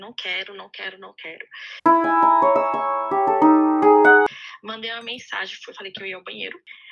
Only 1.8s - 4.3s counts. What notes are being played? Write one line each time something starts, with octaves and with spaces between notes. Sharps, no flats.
E4
G#5
A#5
C#5
E6
C#6
G4
A4
D#4
G#4
F#5